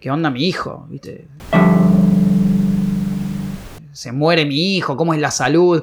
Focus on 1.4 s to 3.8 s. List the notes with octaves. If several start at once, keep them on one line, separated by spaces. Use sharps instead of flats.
G2 D3 F3 G3 E5